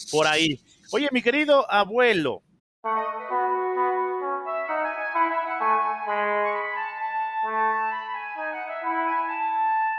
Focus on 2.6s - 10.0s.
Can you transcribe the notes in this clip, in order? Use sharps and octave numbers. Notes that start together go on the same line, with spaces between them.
A3 F#5
D#5
B4
B3 F#4
B3
C#4
E5
D#4 F#5
G#5
G#5
E4 F#5
E5
F#5
A3 G#5
G#3 B5
C#6
B5
A5
A5
A3
B5
G#5
D#4 G#5
F#5
E5
E4 F#5
G#5
A5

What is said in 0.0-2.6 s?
por ahí. Oye, mi querido abuelo,